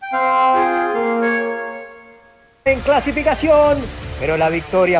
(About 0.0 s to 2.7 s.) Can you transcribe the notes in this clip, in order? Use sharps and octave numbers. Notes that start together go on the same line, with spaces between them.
G5
C4 F5
F4 G#4 G5
A#3 F5
C#5